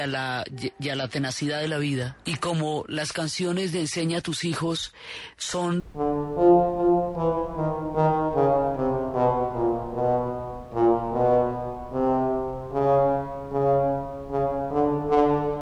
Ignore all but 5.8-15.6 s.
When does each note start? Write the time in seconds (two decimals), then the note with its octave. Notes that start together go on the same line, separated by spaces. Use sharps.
5.96 D3
6.37 F3
6.76 F3
7.16 E3
7.56 D#3
7.95 D#3
8.35 C#3
8.75 C3
9.14 B2
9.54 A#2
9.94 B2
10.74 A#2
11.13 B2
11.92 C3
12.72 C#3
13.52 C#3
14.30 C#3
14.70 D3
15.10 D3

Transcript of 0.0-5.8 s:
a la, y a la tenacidad de la vida. Y como las canciones de Enseña a tus hijos son,